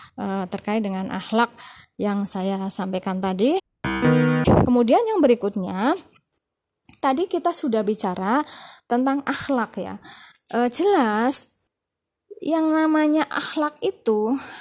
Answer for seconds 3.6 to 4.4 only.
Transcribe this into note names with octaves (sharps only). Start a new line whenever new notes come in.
C2
D#3 B3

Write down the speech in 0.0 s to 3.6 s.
uh, terkait dengan akhlak yang saya sampaikan tadi.